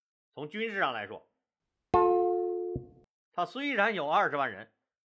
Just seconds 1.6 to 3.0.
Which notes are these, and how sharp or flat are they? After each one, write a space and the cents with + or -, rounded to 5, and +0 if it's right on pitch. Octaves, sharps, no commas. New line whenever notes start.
F4 +35 A4 -5